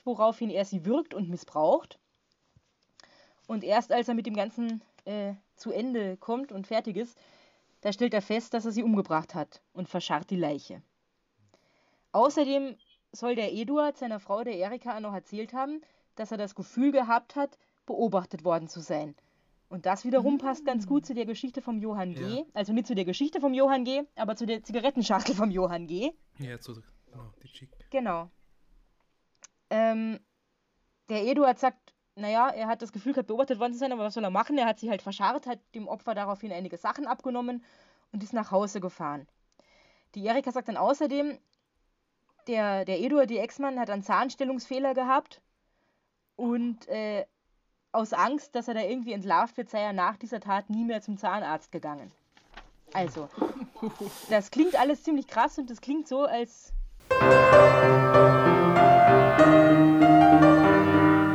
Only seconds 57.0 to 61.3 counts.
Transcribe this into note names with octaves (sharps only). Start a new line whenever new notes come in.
C5
C2
C5
C3 D5
C3
C3 D5
F3
C2 F5
C2
D#3 D#5
D#3
D#3 F5
G5
D#3
D5
G2
D#3